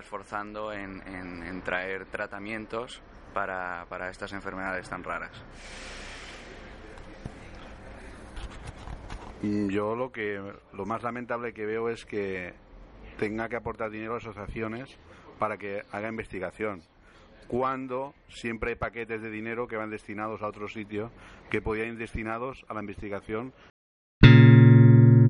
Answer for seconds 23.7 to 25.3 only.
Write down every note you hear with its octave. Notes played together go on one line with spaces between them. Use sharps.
A#2 C#3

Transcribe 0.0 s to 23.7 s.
esforzando en, en, en traer tratamientos para, para estas enfermedades tan raras. Yo lo que lo más lamentable que veo es que tenga que aportar dinero a asociaciones para que haga investigación cuando siempre hay paquetes de dinero que van destinados a otro sitio que podían ir destinados a la investigación